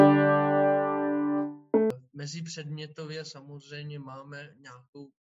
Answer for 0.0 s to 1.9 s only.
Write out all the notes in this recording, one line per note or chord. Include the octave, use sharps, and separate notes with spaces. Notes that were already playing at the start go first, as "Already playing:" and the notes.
Already playing: D3 G3 D4 G4
A3